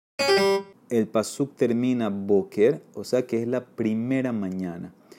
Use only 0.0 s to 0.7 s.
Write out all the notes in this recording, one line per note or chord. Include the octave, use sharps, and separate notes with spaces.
C#4
G4
G3